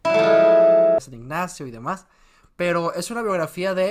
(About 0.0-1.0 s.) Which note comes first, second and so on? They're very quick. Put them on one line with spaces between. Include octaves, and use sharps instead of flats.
E4 F#3 A3 F3 G#3